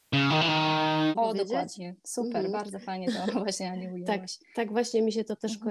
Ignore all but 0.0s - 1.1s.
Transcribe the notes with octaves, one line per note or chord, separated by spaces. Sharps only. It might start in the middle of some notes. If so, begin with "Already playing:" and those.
C#3
D#3
E3
D#3